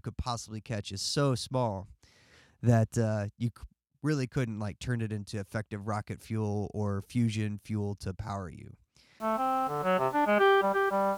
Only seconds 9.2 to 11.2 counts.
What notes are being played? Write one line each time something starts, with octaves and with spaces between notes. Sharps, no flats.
A3
C4
D3
F#3
C3
D4
G#3
G4
G3
G4
G3